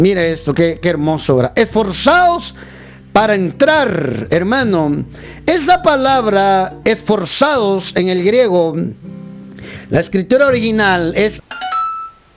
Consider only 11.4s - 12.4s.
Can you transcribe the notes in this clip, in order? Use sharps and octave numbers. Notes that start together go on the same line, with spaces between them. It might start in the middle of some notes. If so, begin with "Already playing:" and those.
F6
F#5
E6